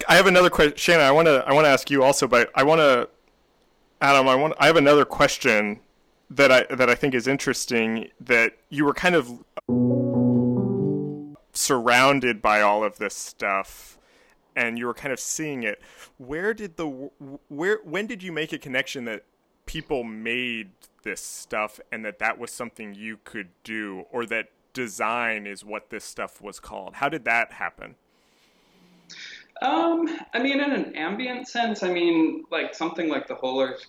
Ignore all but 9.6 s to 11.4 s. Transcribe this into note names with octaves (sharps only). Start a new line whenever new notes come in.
B2
C#4
B2
B2
G3
D3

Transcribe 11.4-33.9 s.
surrounded by all of this stuff and you were kind of seeing it where did the where when did you make a connection that people made this stuff and that that was something you could do or that design is what this stuff was called. How did that happen? Um, I mean, in an ambient sense, I mean, like something like the Whole Earth